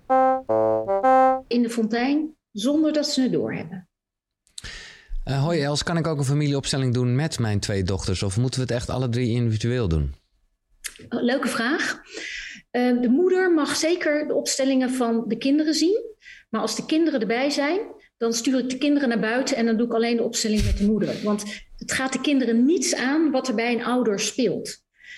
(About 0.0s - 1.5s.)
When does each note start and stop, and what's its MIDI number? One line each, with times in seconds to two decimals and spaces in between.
0.09 0.34 60
0.49 0.79 45
0.88 0.98 55
1.03 1.33 60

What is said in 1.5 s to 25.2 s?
in de fontein zonder dat ze het doorhebben. Uh, hoi Els, kan ik ook een familieopstelling doen met mijn twee dochters of moeten we het echt alle drie individueel doen? Oh, leuke vraag. Uh, de moeder mag zeker de opstellingen van de kinderen zien. Maar als de kinderen erbij zijn, dan stuur ik de kinderen naar buiten en dan doe ik alleen de opstelling met de moeder. Want het gaat de kinderen niets aan wat er bij een ouder speelt.